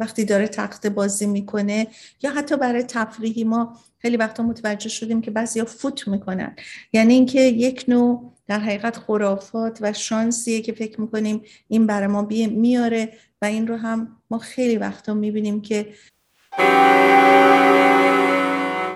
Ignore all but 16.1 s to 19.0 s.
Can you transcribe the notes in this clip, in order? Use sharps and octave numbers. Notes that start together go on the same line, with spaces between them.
G#2 E3 F#3 C#4 G4 G5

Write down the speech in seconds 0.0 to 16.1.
وقتی داره تخت بازی می‌کنه یا حتی برای تفریحی ما خیلی وقتا متوجه شدیم که بعضیا فوت می‌کنن. یعنی اینکه یک نوع در حقیقت خرافات و شانسیه که فکر می‌کنیم این برای ما میاره و این رو هم ما خیلی وقتا می‌بینیم که